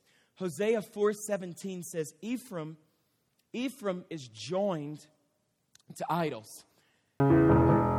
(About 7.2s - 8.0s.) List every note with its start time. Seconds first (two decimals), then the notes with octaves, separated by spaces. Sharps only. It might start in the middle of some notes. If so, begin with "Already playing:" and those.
Already playing: C#3
7.30 E2
7.49 E1
7.69 E1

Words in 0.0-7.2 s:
Hosea 4:17 says, Ephraim, Ephraim is joined to idols.